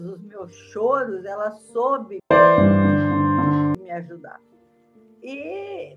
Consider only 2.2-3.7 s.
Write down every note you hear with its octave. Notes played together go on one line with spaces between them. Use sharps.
E3 C5 D5
G2
D3
D3
D3